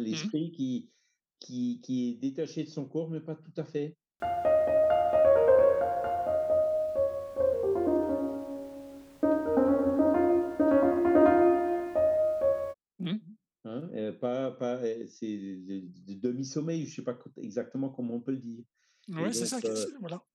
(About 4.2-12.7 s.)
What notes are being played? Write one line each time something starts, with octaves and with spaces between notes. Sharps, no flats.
F5
D#5
D#5
F5
D#5
C#5
A#4
C5
C#5
F5
F5
D#5
D#5
C#5
C#5
C5
A#4
G4
F4
D#4
C#4
D#4
A#4
C4
C#4
C#4
D#4
F4
D#4
C#4
F4
F4
D#4
F4
D#5
C#5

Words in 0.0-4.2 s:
l'esprit qui, qui, qui est détaché de son corps, mais pas tout à fait.